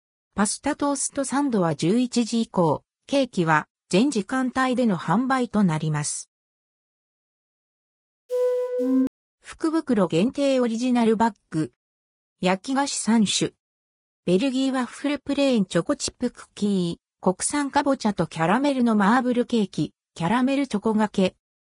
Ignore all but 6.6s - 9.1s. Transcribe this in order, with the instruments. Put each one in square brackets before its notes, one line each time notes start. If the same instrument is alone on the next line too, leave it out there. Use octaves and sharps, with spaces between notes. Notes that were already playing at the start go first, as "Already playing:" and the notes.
[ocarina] B4
C4